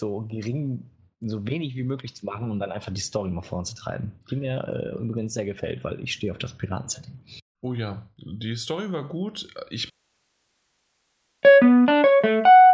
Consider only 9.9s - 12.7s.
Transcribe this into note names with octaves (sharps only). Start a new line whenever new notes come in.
C#5
B3
D4
C#5
A3
F#5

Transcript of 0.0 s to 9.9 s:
so gering, so wenig wie möglich zu machen und dann einfach die Story mal voranzutreiben. Die mir äh, übrigens sehr gefällt, weil ich stehe auf das Piraten-Setting. Oh ja, die Story war gut. Ich